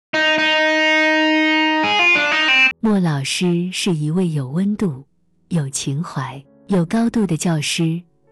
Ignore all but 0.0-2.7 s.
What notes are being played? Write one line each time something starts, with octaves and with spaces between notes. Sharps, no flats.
D#4
D#4
G#4
F4
D4
D#4
C4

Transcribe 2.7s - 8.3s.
莫老师是一位有温度、有情怀。有高度的教师，